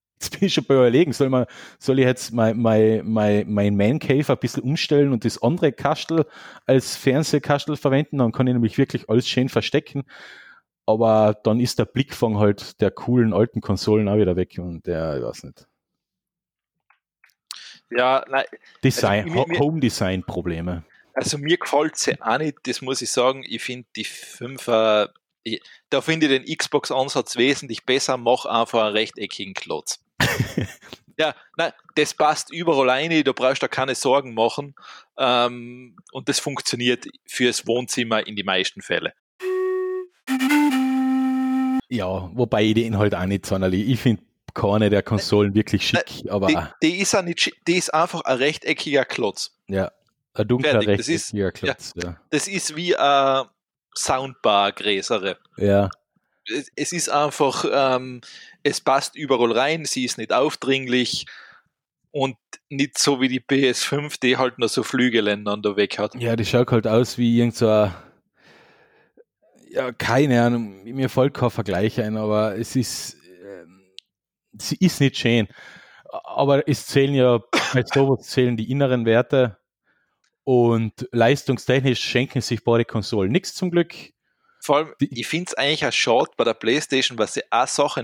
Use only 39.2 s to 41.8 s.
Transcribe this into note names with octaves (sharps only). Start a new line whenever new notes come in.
F#4
C4
C4
D4
C4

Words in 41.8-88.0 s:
Ja, wobei ich den halt auch nicht sonderlich. Ich finde keine der Konsolen wirklich schick, nein, aber. Die, die, ist nicht, die ist einfach ein rechteckiger Klotz. Ja, ein dunkler Fertig. rechteckiger das ist, Klotz. Ja, ja. Das ist wie ein Soundbar gräsere. Ja. Es, ist einfach, ähm, es passt überall rein, sie ist nicht aufdringlich und nicht so wie die PS5, die halt nur so Flügelländer an Weg hat. Ja, die schaut halt aus wie irgend so ein, ja, keine Ahnung, mir fällt kein Vergleich ein, aber es ist, äh, sie ist nicht schön. Aber es zählen ja, bei sowas zählen die inneren Werte und leistungstechnisch schenken sich beide Konsolen nichts zum Glück. Vor allem, ich finde es eigentlich ein Short bei der Playstation, was sie auch Sachen